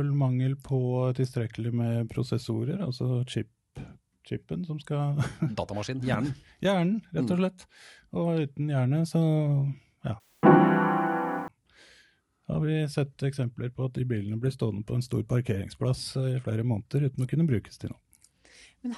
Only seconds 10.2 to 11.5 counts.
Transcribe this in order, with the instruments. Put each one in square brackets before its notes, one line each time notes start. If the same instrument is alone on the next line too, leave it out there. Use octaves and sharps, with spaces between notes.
[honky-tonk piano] E3 F3 G3 C4 D4 F#4